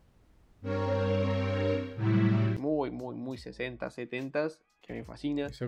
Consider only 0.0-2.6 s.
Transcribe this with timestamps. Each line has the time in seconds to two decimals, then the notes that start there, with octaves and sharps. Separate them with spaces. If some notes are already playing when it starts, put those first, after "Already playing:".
0.61 G2 C4 A#4 C#5
1.94 A2 C3 F#3 G3 E4